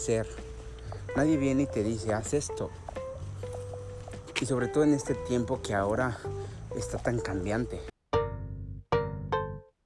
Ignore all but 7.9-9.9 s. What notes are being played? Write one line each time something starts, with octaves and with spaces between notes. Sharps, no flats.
G1 F2 C3 A#4 D5
G1 F2 C3 A#4 D5
A4 C5